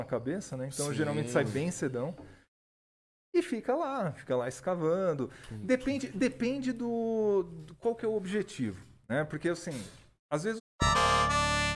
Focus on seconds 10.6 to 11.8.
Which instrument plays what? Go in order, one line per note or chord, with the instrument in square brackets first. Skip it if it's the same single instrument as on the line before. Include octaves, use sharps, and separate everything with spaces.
[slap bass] D1 G1 [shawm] D5 [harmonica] E5 A#5
[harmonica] A#3 G#4 C5
D4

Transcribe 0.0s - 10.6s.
na cabeça, né? Então Sim. geralmente sai bem cedão. E fica lá, fica lá escavando. Depende, depende do, do qual que é o objetivo, né? Porque assim, às vezes